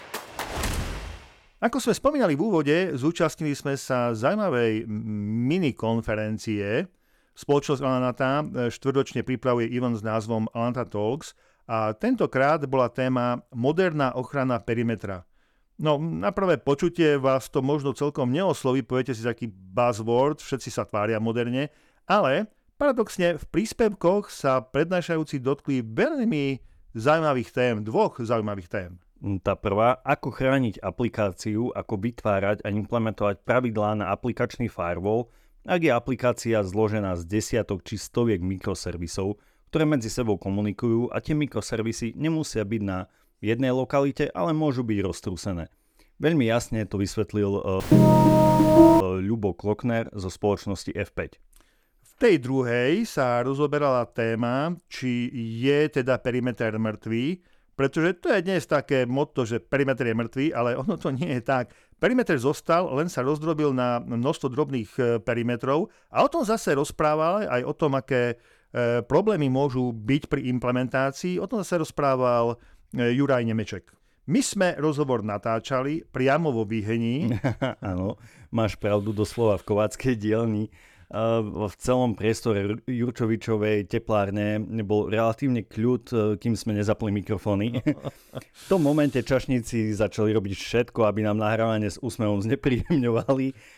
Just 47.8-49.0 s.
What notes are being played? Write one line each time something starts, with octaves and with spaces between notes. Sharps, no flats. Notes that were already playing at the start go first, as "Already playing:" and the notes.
C3 F3 G#3 D#4
D#4
D#4
E4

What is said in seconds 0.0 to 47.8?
Ako sme spomínali v úvode, zúčastnili sme sa zaujímavej mini-konferencie. Spoločnosť Alanata e, štvrtočne pripravuje event s názvom Alanata Talks a tentokrát bola téma moderná ochrana perimetra. No, na prvé počutie vás to možno celkom neosloví, poviete si taký buzzword, všetci sa tvária moderne, ale paradoxne v príspevkoch sa prednášajúci dotkli veľmi zaujímavých tém, dvoch zaujímavých tém. Tá prvá, ako chrániť aplikáciu, ako vytvárať a implementovať pravidlá na aplikačný firewall, ak je aplikácia zložená z desiatok či stoviek mikroservisov, ktoré medzi sebou komunikujú a tie mikroservisy nemusia byť na jednej lokalite, ale môžu byť roztrúsené. Veľmi jasne to vysvetlil uh,